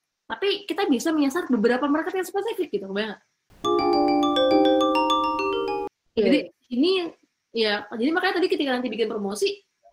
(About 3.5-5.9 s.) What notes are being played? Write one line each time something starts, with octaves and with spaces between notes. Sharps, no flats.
F4 G#4 D6
F4 G#4 G5
D4 F4 G5
G5
D6
C5
D#4 G4 G5
C5
D6
A#5
D6
A#5
G4
A#4
G#5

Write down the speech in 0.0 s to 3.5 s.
tapi kita bisa menyasar beberapa market yang spesifik gitu banget